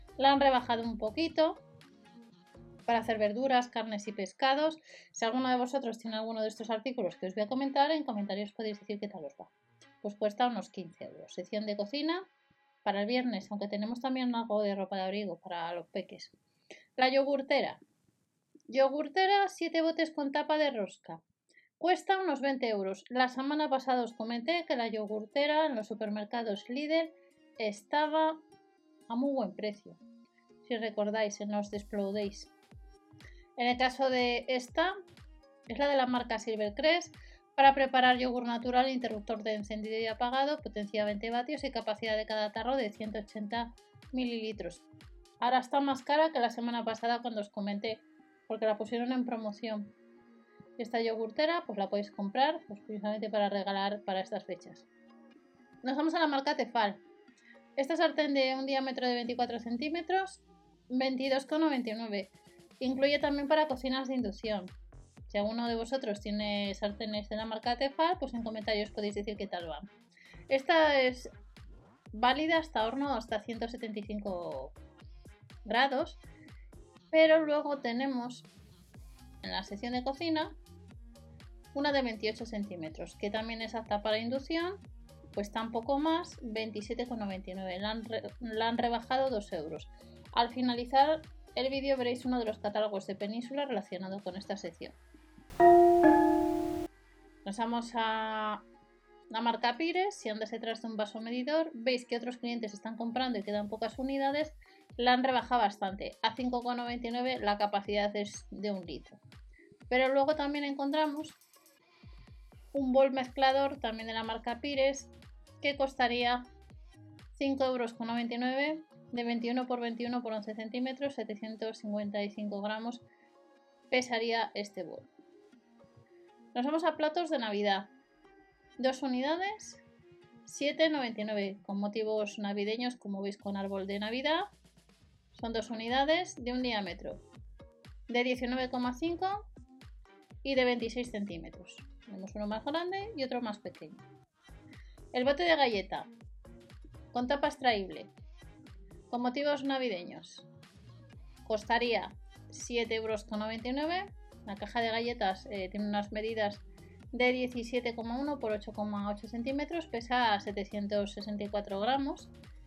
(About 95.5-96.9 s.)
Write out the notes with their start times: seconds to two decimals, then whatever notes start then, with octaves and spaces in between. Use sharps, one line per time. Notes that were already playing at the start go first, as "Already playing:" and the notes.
95.60 F4 F5
96.03 D#4 D#5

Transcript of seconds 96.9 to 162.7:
Nos vamos a la marca Pires, si andas detrás de un vaso medidor, veis que otros clientes están comprando y quedan pocas unidades, la han rebajado bastante. A 5,99 la capacidad es de un litro. Pero luego también encontramos un bol mezclador también de la marca Pires que costaría 5,99 euros de 21 por 21 por 11 centímetros, 755 gramos pesaría este bol. Nos vamos a platos de Navidad. Dos unidades, 7,99 con motivos navideños como veis con árbol de Navidad. Son dos unidades de un diámetro de 19,5 y de 26 centímetros. Tenemos uno más grande y otro más pequeño. El bote de galleta con tapa extraíble con motivos navideños costaría 7,99 euros. La caja de galletas eh, tiene unas medidas de 17,1 por 8,8 centímetros, pesa 764 gramos